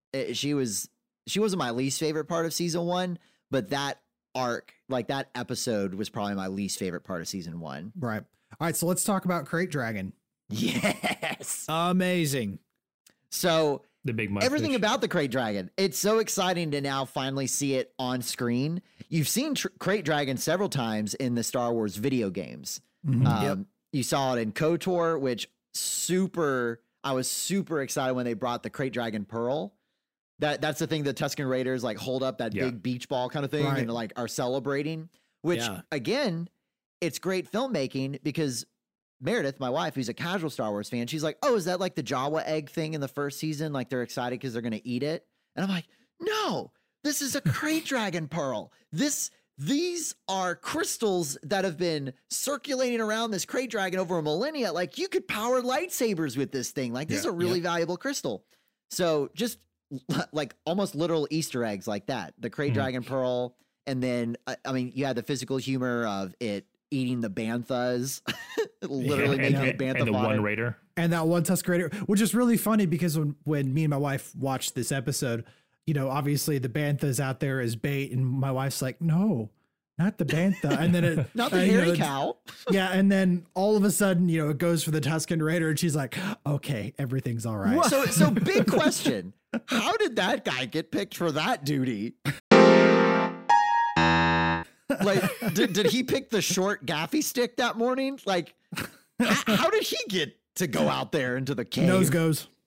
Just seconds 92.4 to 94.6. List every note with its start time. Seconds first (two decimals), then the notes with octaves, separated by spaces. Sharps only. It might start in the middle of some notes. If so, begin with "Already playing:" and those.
92.51 F3 G#3 A3 C4 G4 A#4
93.49 G#5 A#5
93.96 E2